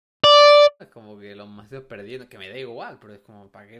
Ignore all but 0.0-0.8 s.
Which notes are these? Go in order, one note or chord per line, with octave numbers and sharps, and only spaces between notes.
D5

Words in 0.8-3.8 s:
Es como que los macizos perdieron, que me da igual, pero es como, ¿para qué